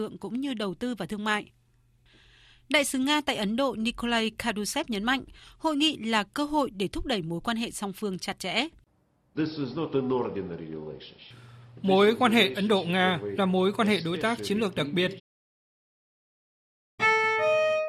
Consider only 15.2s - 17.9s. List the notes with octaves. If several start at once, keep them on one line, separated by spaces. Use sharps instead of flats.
A4
D#5